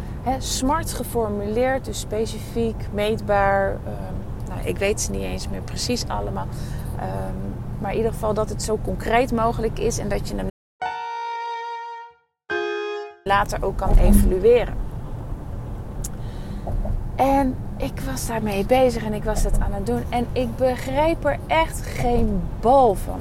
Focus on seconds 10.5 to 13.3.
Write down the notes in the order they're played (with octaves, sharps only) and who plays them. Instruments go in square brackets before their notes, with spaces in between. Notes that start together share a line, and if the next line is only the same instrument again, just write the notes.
[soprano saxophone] A#4 [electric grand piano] F#5 A5
[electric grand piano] F4 G6 [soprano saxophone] G#4